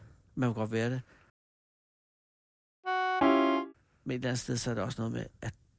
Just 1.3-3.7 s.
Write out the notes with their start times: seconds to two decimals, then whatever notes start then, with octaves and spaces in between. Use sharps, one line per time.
2.86 F#4
3.21 C#4 E4 F4 G4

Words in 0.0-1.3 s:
Man må godt være det.